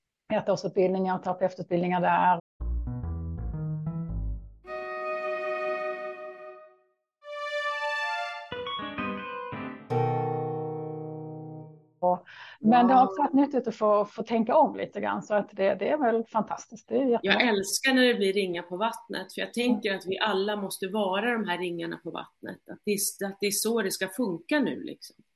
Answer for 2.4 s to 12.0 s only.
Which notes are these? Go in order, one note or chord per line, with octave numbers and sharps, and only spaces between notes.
A#1
B2
E2
A1
D#3
E3
G#1
F#4 D#5
D5
A5
F5
B4
C#6
G#3 D4
G3 B3 B4 C5 D#5
B4 C5
D3 G#3 A3 C4 G4
B2 D#3 A4 A#4